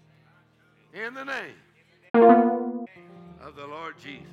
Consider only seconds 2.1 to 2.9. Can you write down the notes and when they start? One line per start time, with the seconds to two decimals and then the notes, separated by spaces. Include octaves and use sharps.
2.14 A#3
2.22 F4
2.29 B3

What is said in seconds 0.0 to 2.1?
In the name